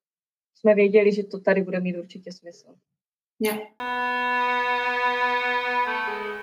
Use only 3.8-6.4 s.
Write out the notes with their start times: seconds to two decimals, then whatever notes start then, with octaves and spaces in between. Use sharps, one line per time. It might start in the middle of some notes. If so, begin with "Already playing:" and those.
Already playing: B3
5.86 A3
6.08 G#3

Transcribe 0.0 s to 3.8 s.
jsme věděli, že to tady bude mít určitě smysl. Jo,